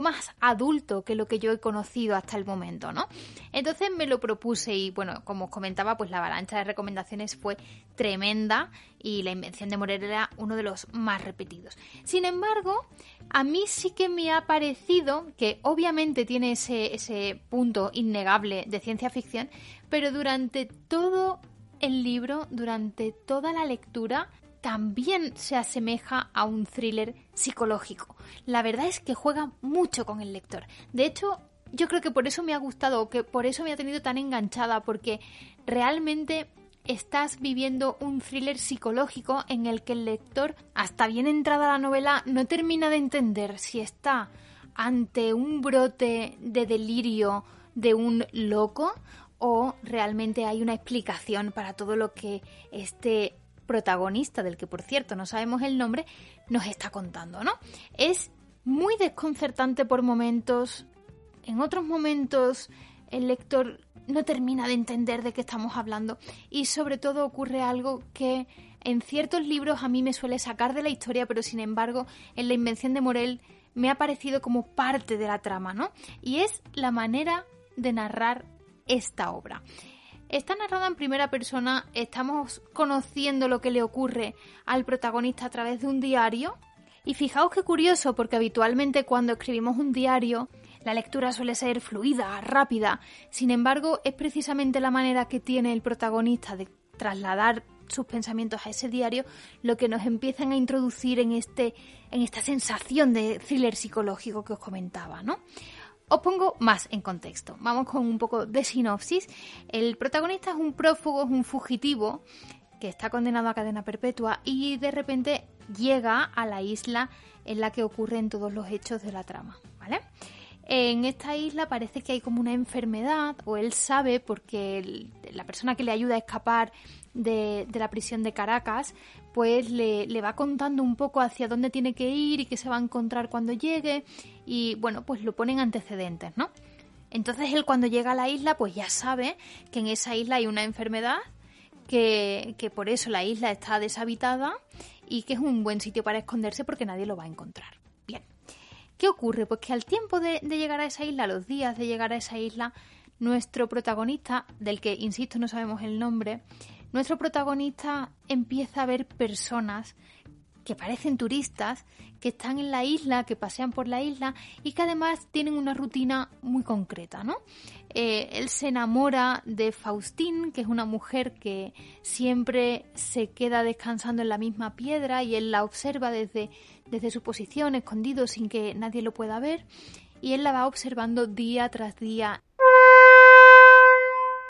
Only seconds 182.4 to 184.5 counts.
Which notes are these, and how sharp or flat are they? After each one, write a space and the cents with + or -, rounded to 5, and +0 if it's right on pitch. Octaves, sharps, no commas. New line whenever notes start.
C5 -35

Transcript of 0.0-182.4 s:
más adulto que lo que yo he conocido hasta el momento, ¿no? Entonces me lo propuse y, bueno, como os comentaba, pues la avalancha de recomendaciones fue tremenda y la invención de Morel era uno de los más repetidos. Sin embargo, a mí sí que me ha parecido que obviamente tiene ese, ese punto innegable de ciencia ficción, pero durante todo el libro, durante toda la lectura, también se asemeja a un thriller psicológico. La verdad es que juega mucho con el lector. De hecho, yo creo que por eso me ha gustado, que por eso me ha tenido tan enganchada, porque realmente estás viviendo un thriller psicológico en el que el lector, hasta bien entrada la novela, no termina de entender si está ante un brote de delirio de un loco o realmente hay una explicación para todo lo que este protagonista, del que por cierto no sabemos el nombre, nos está contando, ¿no? Es muy desconcertante por momentos, en otros momentos el lector no termina de entender de qué estamos hablando y sobre todo ocurre algo que en ciertos libros a mí me suele sacar de la historia, pero sin embargo en la invención de Morel me ha parecido como parte de la trama, ¿no? Y es la manera de narrar esta obra. Está narrada en primera persona, estamos conociendo lo que le ocurre al protagonista a través de un diario. Y fijaos qué curioso, porque habitualmente cuando escribimos un diario, la lectura suele ser fluida, rápida. Sin embargo, es precisamente la manera que tiene el protagonista de trasladar sus pensamientos a ese diario lo que nos empiezan a introducir en este en esta sensación de thriller psicológico que os comentaba, ¿no? Os pongo más en contexto. Vamos con un poco de sinopsis. El protagonista es un prófugo, es un fugitivo que está condenado a cadena perpetua y de repente llega a la isla en la que ocurren todos los hechos de la trama, ¿vale? En esta isla parece que hay como una enfermedad, o él sabe porque la persona que le ayuda a escapar de, la prisión de Caracas, pues le, le, va contando un poco hacia dónde tiene que ir y qué se va a encontrar cuando llegue y bueno, pues lo ponen antecedentes, ¿no? Entonces él cuando llega a la isla pues ya sabe que en esa isla hay una enfermedad, que, que por eso la isla está deshabitada y que es un buen sitio para esconderse porque nadie lo va a encontrar. ¿Qué ocurre? Pues que al tiempo de, llegar a esa isla, los días de llegar a esa isla, nuestro protagonista, del que, insisto, no sabemos el nombre, nuestro protagonista empieza a ver personas que parecen turistas, que están en la isla, que pasean por la isla y que además tienen una rutina muy concreta, ¿no? Eh, él se enamora de Faustín, que es una mujer que siempre se queda descansando en la misma piedra y él la observa desde, desde su posición, escondido, sin que nadie lo pueda ver y él la va observando día tras día,